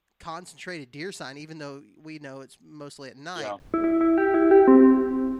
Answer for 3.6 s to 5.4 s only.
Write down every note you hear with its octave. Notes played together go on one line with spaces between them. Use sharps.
E4
E4
E4
G4
E4
G4
C4